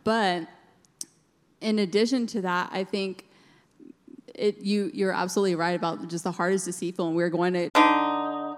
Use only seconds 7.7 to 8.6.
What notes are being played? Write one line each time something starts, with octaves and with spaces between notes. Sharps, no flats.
D3 D#4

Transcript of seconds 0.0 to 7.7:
But in addition to that, I think it, you you're absolutely right about just the heart is deceitful, and we're going to